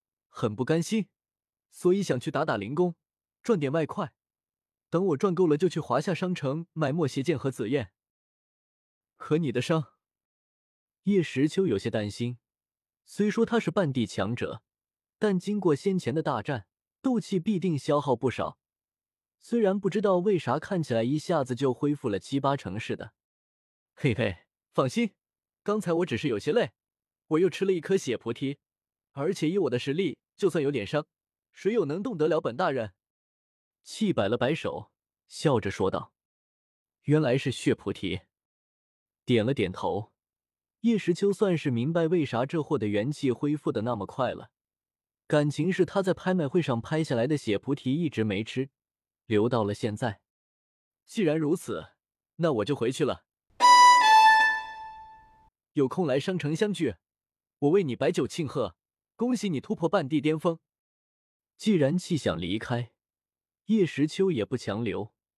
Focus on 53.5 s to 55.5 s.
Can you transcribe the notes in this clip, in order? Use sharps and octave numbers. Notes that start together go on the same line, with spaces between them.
B5
A5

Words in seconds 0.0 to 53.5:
很不甘心，所以想去打打零工，赚点外快。等我赚够了，就去华夏商城买墨邪剑和紫焰。可你的伤。”叶时秋有些担心，虽说他是半地强者，但经过先前的大战，斗气必定消耗不少。虽然不知道为啥看起来一下子就恢复了七八成似的。嘿嘿，放心，刚才我只是有些累，我又吃了一颗血菩提，而且以我的实力，就算有点伤，谁又能动得了本大人？气摆了摆手，笑着说道：“原来是血菩提。”点了点头。叶时秋算是明白为啥这货的元气恢复的那么快了，感情是他在拍卖会上拍下来的血菩提一直没吃，留到了现在。既然如此，那我就回去了，